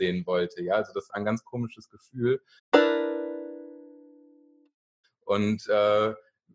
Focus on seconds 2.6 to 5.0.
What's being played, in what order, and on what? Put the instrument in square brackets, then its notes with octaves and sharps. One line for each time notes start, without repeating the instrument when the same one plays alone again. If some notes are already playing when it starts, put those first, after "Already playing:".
[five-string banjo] D4 E4 A#4 B4 D5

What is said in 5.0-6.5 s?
und äh,